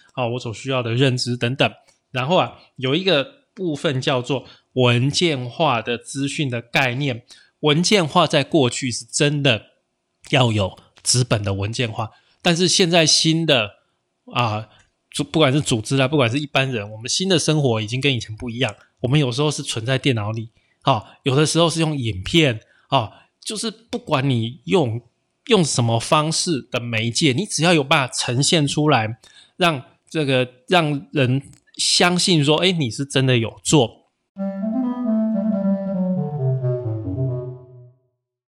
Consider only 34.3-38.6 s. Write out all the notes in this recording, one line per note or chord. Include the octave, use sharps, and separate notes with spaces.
G3
A3
C4
B3
A3
G3
A3
G3
G3
G3
F#3
D3
D3
C3
B2
A2
F#2
C3
B2